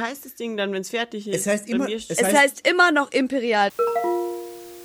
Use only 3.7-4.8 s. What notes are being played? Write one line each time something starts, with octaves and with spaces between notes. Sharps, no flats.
A#4
A#5
F5
F4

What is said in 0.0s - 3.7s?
heißt das Ding dann, wenn es fertig ist? Es heißt immer- es Es steht- heißt- heißt, immer noch Imperial